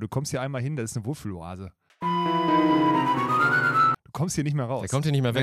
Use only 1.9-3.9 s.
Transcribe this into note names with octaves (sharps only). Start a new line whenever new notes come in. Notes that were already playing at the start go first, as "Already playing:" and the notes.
F3 F4 B5
E3 E4
D#3 D#4
C#3 C#4
C3 C4 A#5
B5
B2 B3 C#6
D#6
D3 D4 F6
F#6
F6
E6